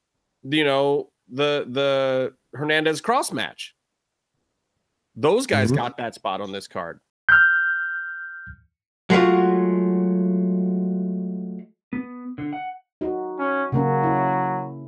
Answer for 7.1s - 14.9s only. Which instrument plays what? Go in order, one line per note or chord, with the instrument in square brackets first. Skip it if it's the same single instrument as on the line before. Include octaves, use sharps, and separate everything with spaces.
[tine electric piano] F6 G6
[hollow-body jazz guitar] F#3 G#3 A3 F4 F#4
[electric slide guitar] B3
D3
F#5
[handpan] D#4 F#4
[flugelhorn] C#4
[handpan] C#3 A#3 C#4 [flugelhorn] F#3
[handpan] E4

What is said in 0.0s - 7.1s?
you know, the the Hernandez cross match. Those guys mm-hmm. got that spot on this card.